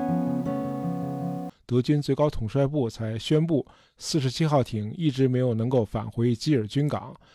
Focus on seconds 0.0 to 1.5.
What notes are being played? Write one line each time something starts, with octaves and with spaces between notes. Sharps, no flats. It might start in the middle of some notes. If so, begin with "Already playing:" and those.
Already playing: B3 C#4
F3
C#3
A3 B3 C#4
C#3
F3
C#3
F3